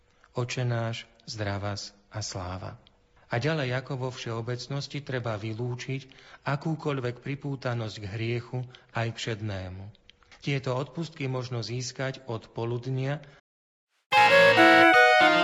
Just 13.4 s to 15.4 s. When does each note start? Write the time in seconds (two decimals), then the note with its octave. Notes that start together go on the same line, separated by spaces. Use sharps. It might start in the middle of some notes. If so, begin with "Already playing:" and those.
14.13 A#4 C5 G#5
14.30 C#5
14.57 E4 F#5
14.94 B4 D#5
15.20 F3 D#4 F4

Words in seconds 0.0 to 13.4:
Oče náš, zdravás a sláva. A ďalej ako vo všeobecnosti treba vylúčiť akúkoľvek pripútanosť k hriechu aj k šednému. Tieto odpustky možno získať od poludnia